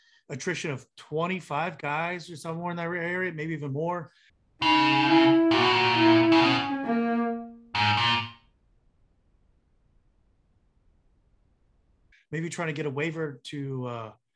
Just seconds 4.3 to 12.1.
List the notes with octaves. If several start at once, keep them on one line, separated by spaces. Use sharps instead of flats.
C#3 D#4
E4
A#2 F#4
B2
A#2
E4
C#3
B2 C#4
A#3
G#2
A#2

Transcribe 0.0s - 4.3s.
attrition of 25 guys or somewhere in that area, maybe even more